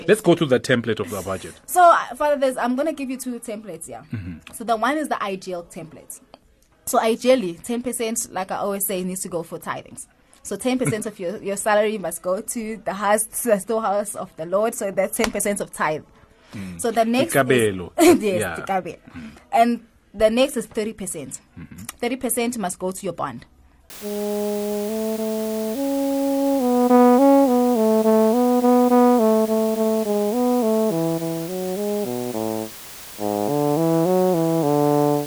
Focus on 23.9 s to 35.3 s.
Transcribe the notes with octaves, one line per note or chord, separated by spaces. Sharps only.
G#3
A3
A3
C#4
B3
B3
C#4
B3
A3
A3
B3
B3
B3
A3
A3
A3
G#3
B3
A3
E3
E3
F#3
G#3
B2
A2
G#2
D3
E3
F#3
E3
D3